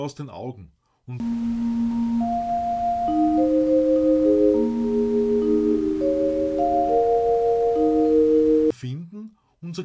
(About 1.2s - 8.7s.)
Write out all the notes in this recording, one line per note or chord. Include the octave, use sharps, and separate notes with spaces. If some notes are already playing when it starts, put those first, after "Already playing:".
Already playing: A#3
A#3
A#3
A#3
F5
F5
F5
D#4
C5
C5
D#4
G#4
A#3
G#4
G#4
D#4
G4
C#5
C#5
F5
A#4
A#4
A#4
D#4
A#4
D#4